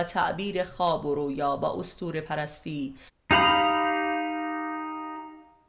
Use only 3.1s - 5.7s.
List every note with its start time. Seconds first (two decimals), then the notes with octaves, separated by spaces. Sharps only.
3.31 D#4 G4 F5 B5 D#6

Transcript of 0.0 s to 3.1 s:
تعبیر خواب و رویا و استور پرستی